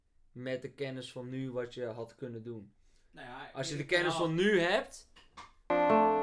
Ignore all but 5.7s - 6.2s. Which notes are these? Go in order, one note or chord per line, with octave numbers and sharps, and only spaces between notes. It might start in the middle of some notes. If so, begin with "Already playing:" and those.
Already playing: F3 C4 D4
A3